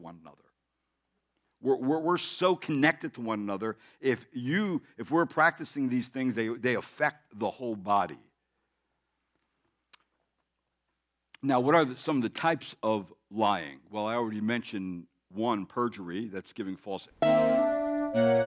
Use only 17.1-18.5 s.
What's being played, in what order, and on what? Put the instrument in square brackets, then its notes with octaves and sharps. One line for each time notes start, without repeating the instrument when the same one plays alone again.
[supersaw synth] D#3 A#3 C4 [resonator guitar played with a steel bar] E5
[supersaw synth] D4
[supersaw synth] A#2 A#3 F#5 [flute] C#5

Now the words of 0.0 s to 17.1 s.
one another. We're, we're, we're, so connected to one another. If you, if we're practicing these things, they, they affect the whole body. Now, what are the, some of the types of lying? Well, I already mentioned one, perjury, that's giving false